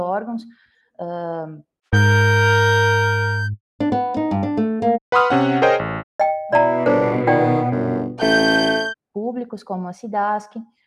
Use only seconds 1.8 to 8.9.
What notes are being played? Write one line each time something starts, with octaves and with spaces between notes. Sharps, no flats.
G#2 A#4 G6
D4
B3
D#4
G2
D4
A3
A#3
B4 F#5 B5 C6 D#6 F6
C3 C#4 F#5
G#4 A#4 C5 C#5 D#5 G5
A1
D#5 G5
B2 E4 D5 A#5
G1 D4 A#4 C5 C#5
D#3 B3 F4 D5 G5
G1 F#2
A1 A3 G6